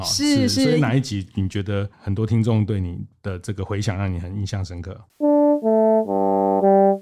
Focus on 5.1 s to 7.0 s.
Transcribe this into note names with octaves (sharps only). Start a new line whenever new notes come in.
D4
A3
G2
G3